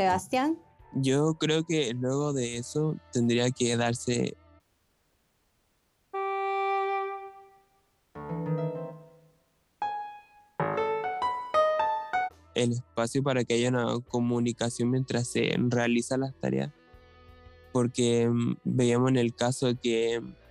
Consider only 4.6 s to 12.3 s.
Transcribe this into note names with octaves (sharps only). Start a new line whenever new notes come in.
G4
D2
E3
D#3
E5
C4
G#5
G#1
A4
F#5
B5
D#5
A5
F#5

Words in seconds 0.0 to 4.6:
Sebastián, Yo creo que luego de eso tendría que darse